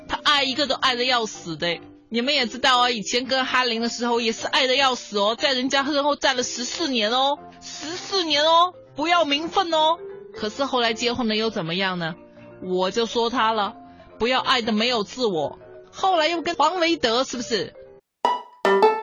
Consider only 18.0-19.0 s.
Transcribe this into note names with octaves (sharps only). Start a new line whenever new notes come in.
B5
G3
A4